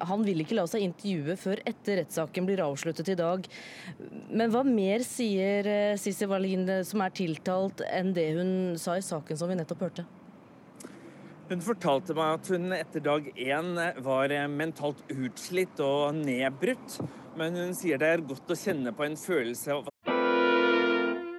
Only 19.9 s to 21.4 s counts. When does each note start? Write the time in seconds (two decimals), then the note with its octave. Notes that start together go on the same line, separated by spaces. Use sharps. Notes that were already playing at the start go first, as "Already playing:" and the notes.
20.08 A3 C4 F4 A#4 B4 D5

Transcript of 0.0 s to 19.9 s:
Han vil ikke la seg intervjue før etter rettssaken blir avsluttet i dag. Men hva mer sier eh, Sissy Wallin som er tiltalt, enn det hun sa i saken som vi nettopp hørte? Hun fortalte meg at hun etter dag én var mentalt utslitt og nedbrutt. Men hun sier det er godt å kjenne på en følelse av